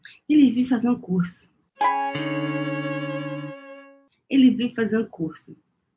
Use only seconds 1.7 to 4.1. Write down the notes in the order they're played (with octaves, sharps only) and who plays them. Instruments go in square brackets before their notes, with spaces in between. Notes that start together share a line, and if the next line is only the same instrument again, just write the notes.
[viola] C#4 C#5 [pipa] G#4 G5 B5 [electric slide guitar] G#5
[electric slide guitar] D3 D#4